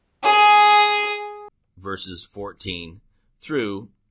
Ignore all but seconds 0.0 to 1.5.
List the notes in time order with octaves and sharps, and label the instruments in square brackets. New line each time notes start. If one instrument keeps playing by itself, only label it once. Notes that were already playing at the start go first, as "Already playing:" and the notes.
[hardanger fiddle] G#4